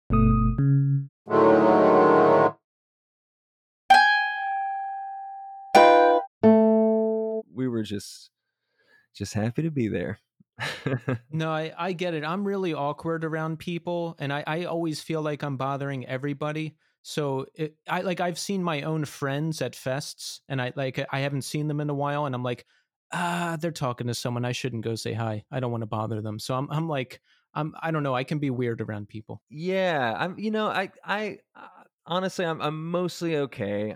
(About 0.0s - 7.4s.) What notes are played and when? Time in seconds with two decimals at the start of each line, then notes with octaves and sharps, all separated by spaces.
0.10 G1 B2 A3 D#6
0.58 C#3
1.28 A2 D3 D#3 F#3 G#3 A3
3.90 G5 G#5
5.75 D#4 F4 B4 G5
6.43 A3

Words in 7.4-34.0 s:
we were just just happy to be there No, I, I get it. I'm really awkward around people, and I, I always feel like I'm bothering everybody. So it, I like I've seen my own friends at fests, and I like I haven't seen them in a while, and I'm like, ah, they're talking to someone. I shouldn't go say hi. I don't want to bother them. So I'm I'm like I'm I don't know. I can be weird around people. yeah i'm you know i i uh, honestly I'm, I'm mostly okay